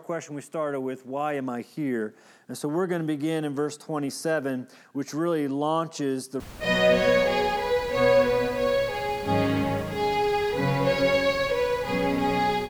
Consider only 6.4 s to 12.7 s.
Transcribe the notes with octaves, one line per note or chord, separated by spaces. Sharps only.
B2 F#3 B3 D#5
C#5
G#4
B4
B2 B3 C#5
B4
C#5
G#4
G#2 D#3 F#3 C#4 G#4
G#4
C#3 F#3 C#4 B4
C#5
B4
B2 F#3 C#4 G#4
G#4